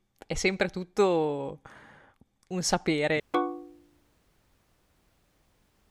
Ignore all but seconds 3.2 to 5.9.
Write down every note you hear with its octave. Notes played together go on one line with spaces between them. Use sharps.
D4 F4 B4 F#5 C#6 D6